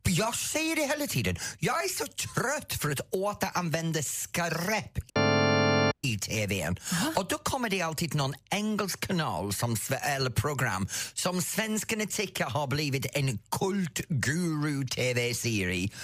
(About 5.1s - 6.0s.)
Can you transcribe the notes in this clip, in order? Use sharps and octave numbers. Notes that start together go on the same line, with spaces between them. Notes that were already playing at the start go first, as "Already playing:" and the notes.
G#2 D3 A3 C4 D5 F6